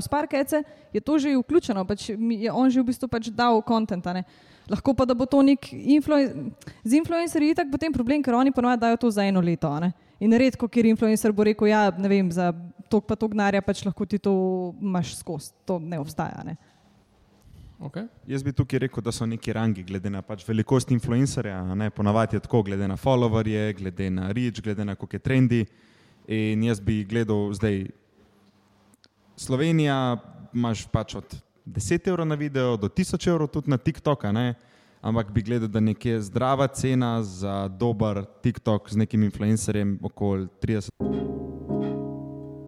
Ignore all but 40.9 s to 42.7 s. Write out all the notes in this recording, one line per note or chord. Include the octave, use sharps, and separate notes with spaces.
D#2 C#3 G#3 C4
C#3 G#3 D#4